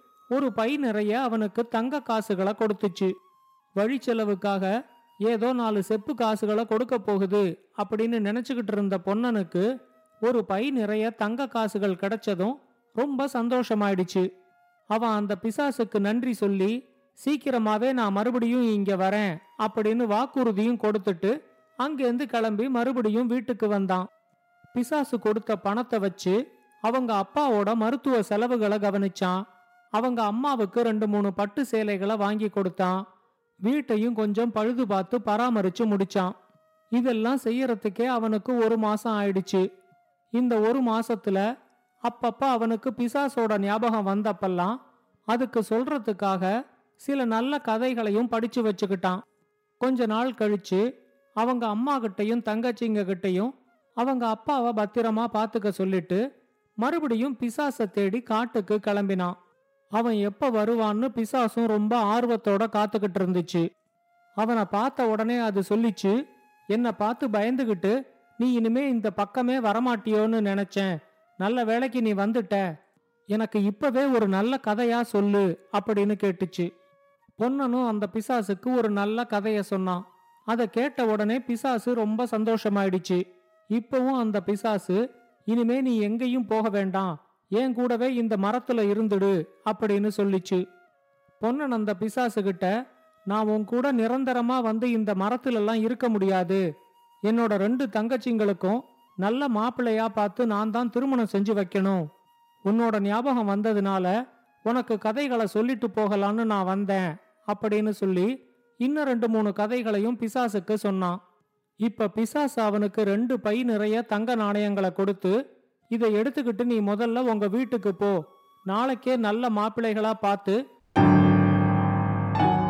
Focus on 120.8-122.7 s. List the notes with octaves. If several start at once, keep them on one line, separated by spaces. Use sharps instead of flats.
G#1 F#2 D3 F#3 G5 A5
A5
D#2 D#3 F#3 F#5 G#5